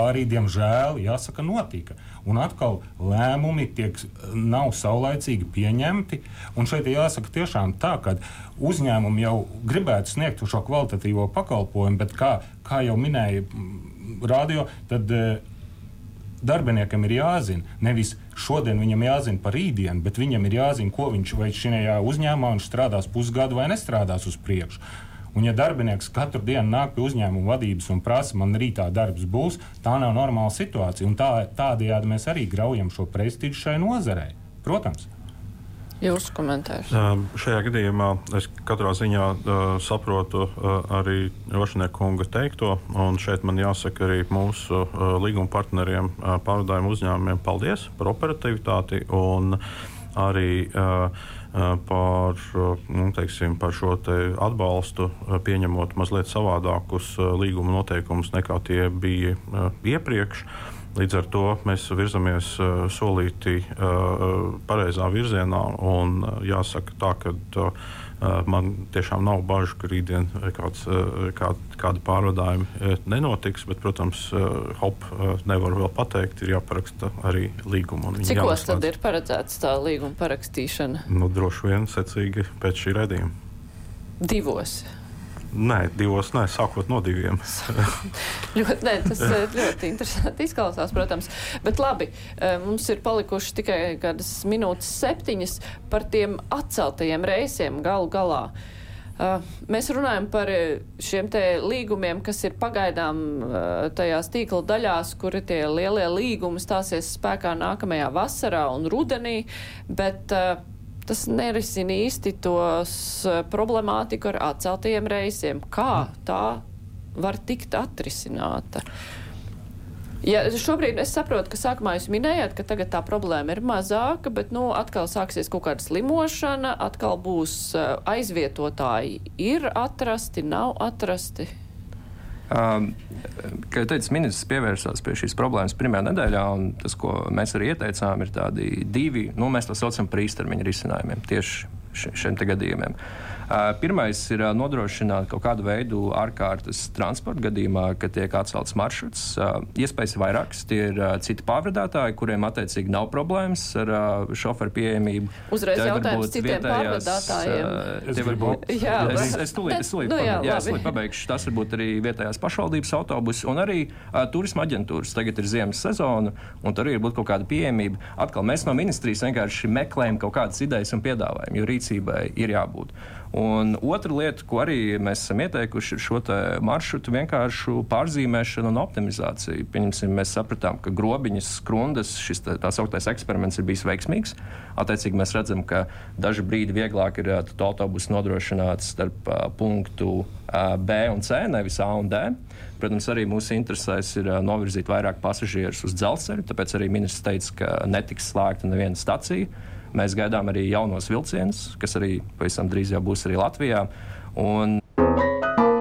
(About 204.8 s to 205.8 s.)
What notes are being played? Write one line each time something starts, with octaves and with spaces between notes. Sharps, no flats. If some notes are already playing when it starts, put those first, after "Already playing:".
E2 C4 G#4
C#5 B5 A#6
E5 D#6 F#6
A#3 A5 B5 D6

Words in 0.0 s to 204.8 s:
arī, diemžēl, jāsaka, notika. Un atkal lēmumi tiek, nav saulaicīgi pieņemti. Un šeit jāsaka tiešām tā, ka uzņēmumi jau gribētu sniegt šo kvalitatīvo pakalpojumu, bet kā, kā jau minēja radio, tad eh, darbiniekam ir jāzina, nevis šodien viņam jāzina par rītdienu, bet viņam ir jāzina, ko viņš vai šajā uzņēmumā viņš strādās pusgadu vai nestrādās uz priekšu. Un, ja darbinieks katru dienu nāk pie uzņēmuma vadības un prasa, man rītā darbs būs, tā nav normāla situācija. Un tā, tādējādi mēs arī graujam šo prestižu šai nozarei. Protams. Jūsu komentārs. Uh, šajā gadījumā es katrā ziņā uh, saprotu uh, arī Rošinieku kunga teikto. Šeit man jāsaka arī mūsu uh, līguma partneriem, uh, pārvadājumu uzņēmumiem, paldies par operativitāti un arī uh, par, nu, teiksim, par šo te atbalstu, pieņemot mazliet savādākus līguma noteikumus nekā tie bija iepriekš. Līdz ar to mēs virzamies uh, solīti uh, pareizā virzienā. Un, uh, jāsaka, tā, ka uh, man tiešām nav bažu, ka rītdien kāds, uh, kā, kādi pārvadājumi uh, nenotiks. Bet, protams, uh, hop, uh, nevar vēl pateikt, ir jāparaksta arī līguma. Cikos tad ir paredzēts tā līguma parakstīšana? Nu, droši vien secīgi pēc šī redzējuma. Divos. Nē, divos, nē, sākot no diviem. ļoti, nē, tas eh, ļoti interesanti izklausās, protams. Bet labi, eh, mums ir palikuši tikai kādas minūtes septiņas par tiem atceltajiem reisiem galu galā. Uh, mēs runājam par šiem līgumiem, kas ir pagaidām tajās tīkla daļās, kur tie lielie līgumi stāsies spēkā nākamajā vasarā un rudenī, bet uh, tas nerisina īsti tos eh, problemātiku ar atceltajiem reisiem. Kā tā var tikt atrisināta? Ja šobrīd es saprotu, ka sākumā jūs minējāt, ka tagad tā problēma ir mazāka, bet nu, atkal sāksies kaut kāda slimošana, atkal būs eh, aizvietotāji. Ir atrasti, nav atrasti. Um, kā jau teicu, ministrs pievērsās pie šīs problēmas pirmajā nedēļā, un tas, ko mēs arī ieteicām, ir tādi divi, nu, mēs to saucam par īstermiņa risinājumiem. Tieši šiem gadījumiem. Pirmais ir nodrošināt kaut kādu veidu ārkārtas transporta gadījumā, kad tiek atcelts maršruts. Iespējas ir vairākas. Tie ir citi pārvadātāji, kuriem attiecīgi nav problēmas ar šoferu pieejamību. Uzreiz Te jautājums citiem vietējās, pārvadātājiem. Būt. Jā, es, es tūlīt, es tūlīt, nu, jā, jā, es tūlīt pabeigšu. Tas var būt arī vietējās pašvaldības autobusi un arī uh, turisma aģentūras. Tagad ir ziemas sezona, un tur ir būt kaut kāda pieejamība. Atkal mēs no ministrijas vienkārši meklējam kaut kādas idejas un piedāvājumu, jo rīcībai ir jābūt. Un otra lieta, ko arī mēs esam ieteikuši, ir šo maršrutu vienkāršu pārzīmēšanu un optimizāciju. Pieņemsim, mēs sapratām, ka grobiņas, skrundas, šis tā, tā sauktais eksperiments ir bijis veiksmīgs. Attiecīgi mēs redzam, ka daži brīdi vieglāk ir autobus nodrošināts starp uh, punktu uh, B un C, nevis A un D. Protams, arī mūsu interesēs ir uh, novirzīt vairāk pasažierus uz dzelzceļu, tāpēc arī ministrs teica, ka netiks slēgta neviena stacija. Mēs gaidām arī jaunos vilcienus, kas arī pavisam drīz jau būs arī Latvijā. Un,